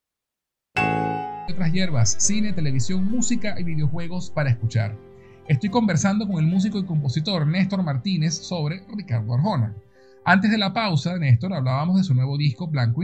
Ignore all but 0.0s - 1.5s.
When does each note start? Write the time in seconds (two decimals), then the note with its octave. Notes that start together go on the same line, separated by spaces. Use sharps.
0.77 A1 G#4 F#5 C#6 E7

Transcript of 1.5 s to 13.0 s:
otras hierbas, cine, televisión, música y videojuegos para escuchar. Estoy conversando con el músico y compositor Néstor Martínez sobre Ricardo Arjona. Antes de la pausa, Néstor, hablábamos de su nuevo disco Blanco